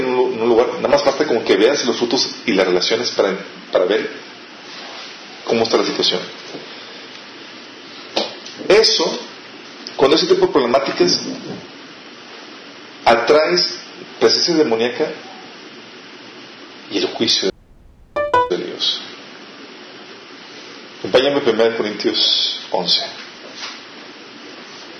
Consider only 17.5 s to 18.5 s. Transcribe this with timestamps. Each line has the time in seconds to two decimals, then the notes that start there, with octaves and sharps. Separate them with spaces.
18.16 D5
18.34 B4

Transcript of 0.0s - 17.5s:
en un, en lugar. Nada más basta como que veas los frutos y las relaciones para, para ver cómo está la situación. Eso, cuando ese tipo de problemáticas atraes presencia demoníaca y el juicio